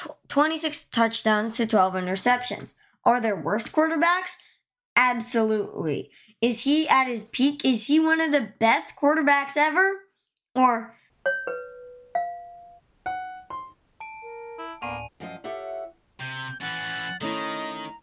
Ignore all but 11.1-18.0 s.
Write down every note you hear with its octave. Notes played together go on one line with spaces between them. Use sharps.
C#5
B4
F5
F#5
C6
A5 D7
A#4
E4
D2 A2 A#3 B3 D5 G#5 D#7 F7
F#2 F3 D#5 F5
F4 G4 A4 C#5 E5 F#5
C3 G6
E3 C#4 F#5 A6
D#3 A3 C#4 E4 D#5 A#5